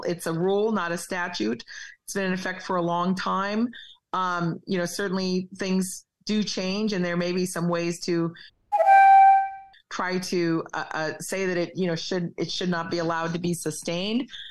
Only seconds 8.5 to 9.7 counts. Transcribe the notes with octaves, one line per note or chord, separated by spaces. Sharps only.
G#5
E5
G5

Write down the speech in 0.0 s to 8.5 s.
It's a rule, not a statute. It's been in effect for a long time. Um, you know, certainly things do change, and there may be some ways to